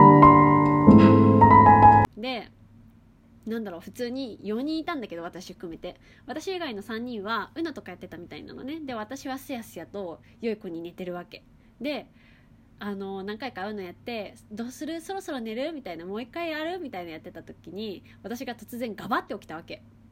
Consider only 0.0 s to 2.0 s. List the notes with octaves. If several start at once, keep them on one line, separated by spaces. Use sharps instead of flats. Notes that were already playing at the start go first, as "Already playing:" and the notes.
Already playing: D3 G3 A#3 D4 A#5 B5
C6
G#2 E3 A3 C4
A#5
B5
G#5
G#5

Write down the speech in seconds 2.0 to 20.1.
で なんだろう普通に4人いたんだけど私含めて。私以外の3人は UNO とかやってたみたいなのね。で私はすやすやと良い子に寝てるわけ。で あの何回か UNO やって「どうする？そろそろ寝る?」みたいな「もう一回やる?」みたいなやってた時に私が突然ガバって起きたわけ。